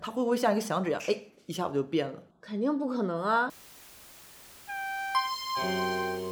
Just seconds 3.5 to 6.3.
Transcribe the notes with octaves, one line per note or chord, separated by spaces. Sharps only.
G5
C6
F#2 C3 G5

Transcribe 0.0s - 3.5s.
他会不会像一个响指一样，哎，一下我就变了？肯定不可能啊！